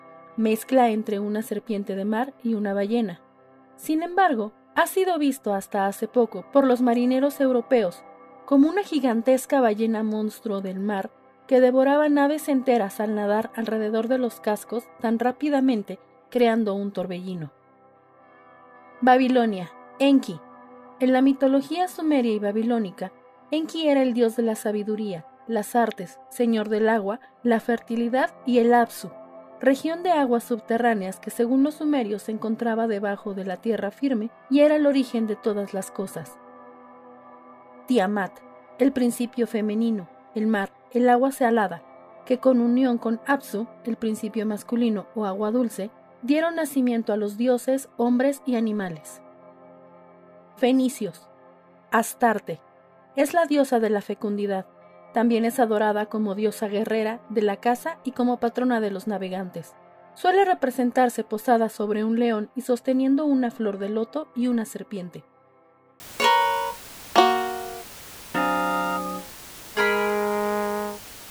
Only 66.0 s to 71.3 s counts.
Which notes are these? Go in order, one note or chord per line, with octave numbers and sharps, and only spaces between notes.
A#4 B4 C#5
A#3 F#4
F#3 C4 D4 C5 F5 G#5 A#5 D#6
G#3 G#4 A#4 B5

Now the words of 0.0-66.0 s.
mezcla entre una serpiente de mar y una ballena. Sin embargo, ha sido visto hasta hace poco por los marineros europeos como una gigantesca ballena monstruo del mar que devoraba naves enteras al nadar alrededor de los cascos tan rápidamente, creando un torbellino. Babilonia, Enki. En la mitología sumeria y babilónica, Enki era el dios de la sabiduría, las artes, señor del agua, la fertilidad y el Apsu, región de aguas subterráneas que según los sumerios se encontraba debajo de la tierra firme y era el origen de todas las cosas. Tiamat, el principio femenino, el mar, el agua salada, que con unión con Apsu, el principio masculino o agua dulce, dieron nacimiento a los dioses, hombres y animales. Fenicios. Astarte. Es la diosa de la fecundidad, también es adorada como diosa guerrera de la caza y como patrona de los navegantes. Suele representarse posada sobre un león y sosteniendo una flor de loto y una serpiente.